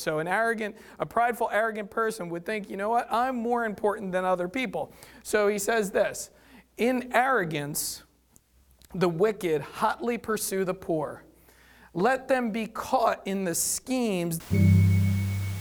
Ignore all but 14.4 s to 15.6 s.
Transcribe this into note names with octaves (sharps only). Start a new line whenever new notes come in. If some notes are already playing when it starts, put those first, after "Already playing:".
G2 E3 G3 C#7